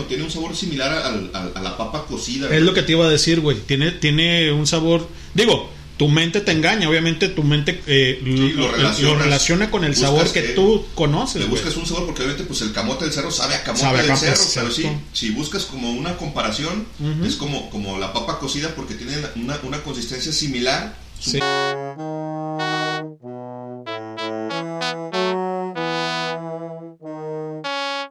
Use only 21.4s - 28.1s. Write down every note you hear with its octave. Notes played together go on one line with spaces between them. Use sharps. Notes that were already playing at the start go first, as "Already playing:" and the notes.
Already playing: C#3 F#4
D#3
F#4
B2
A2 E4
A2 E4
E3 C#4
B3
F#3 A3
E3 B3
D#3
C#4